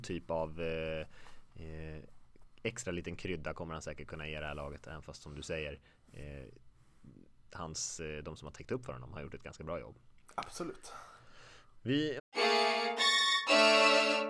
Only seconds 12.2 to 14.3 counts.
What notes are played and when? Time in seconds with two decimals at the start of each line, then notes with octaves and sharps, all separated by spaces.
12.35 A3 A#3 G#4 F5 C#7
12.99 C#6 A6 A#6
13.48 A3 D4 C#5 E5 E6 F6